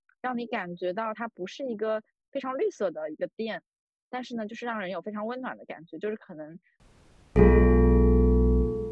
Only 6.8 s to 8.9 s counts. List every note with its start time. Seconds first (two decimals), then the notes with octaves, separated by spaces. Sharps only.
7.36 B1 G#3 F4 G#4 A4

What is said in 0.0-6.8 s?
让你感觉到它不是一个非常绿色的一个店，但是呢，就是让人有非常温暖的感觉，就是可能